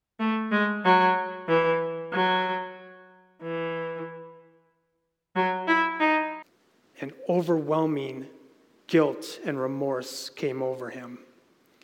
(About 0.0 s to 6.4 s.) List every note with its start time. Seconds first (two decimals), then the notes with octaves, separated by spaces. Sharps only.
0.20 A3
0.51 G#3
0.84 F#3
1.48 E3
2.13 F#3
3.42 E3
5.35 F#3
5.68 E4
6.00 D#4